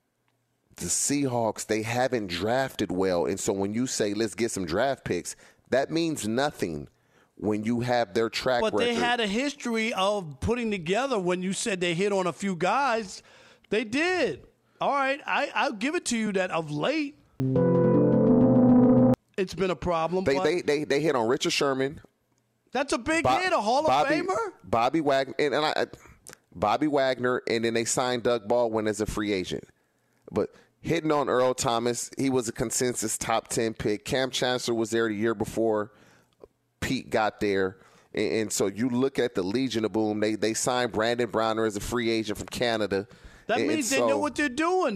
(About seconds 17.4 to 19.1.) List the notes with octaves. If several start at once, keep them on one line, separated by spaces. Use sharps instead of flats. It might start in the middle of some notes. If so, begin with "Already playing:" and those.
Already playing: C3
F3 B4
B4
A3
D4
A3 C4
B3
B2 C4
B3
A3 B3
C4
B2 B3